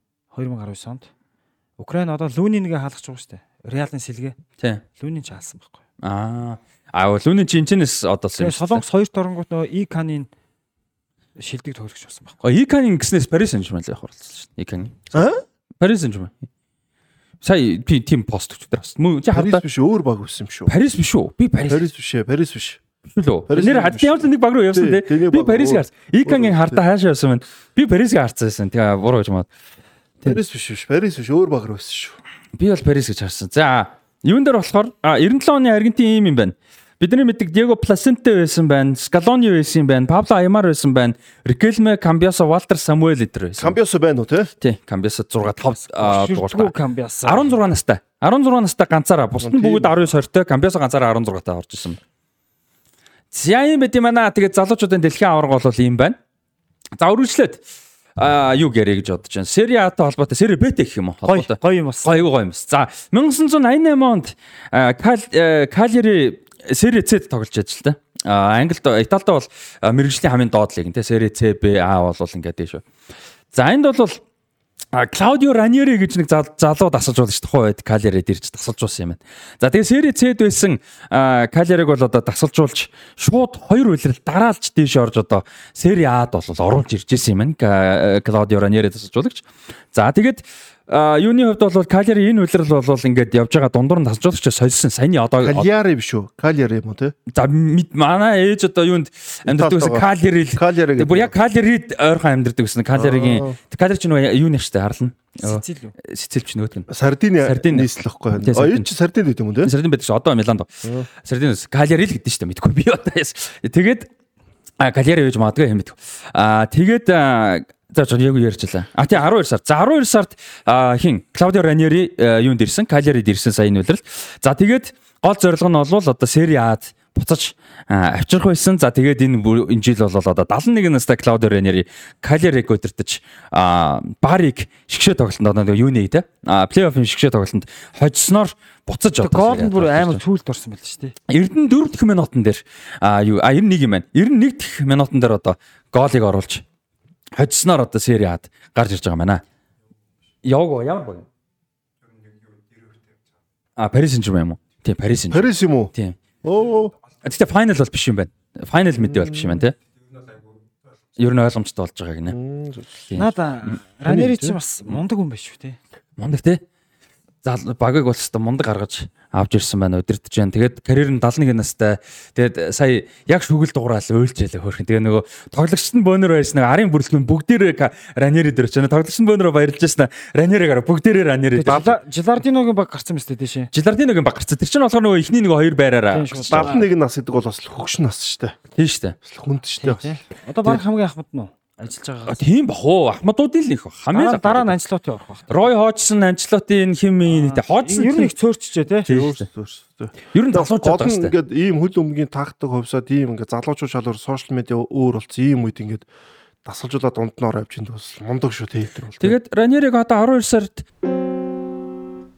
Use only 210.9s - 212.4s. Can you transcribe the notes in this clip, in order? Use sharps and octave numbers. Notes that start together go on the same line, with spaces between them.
F#3 C4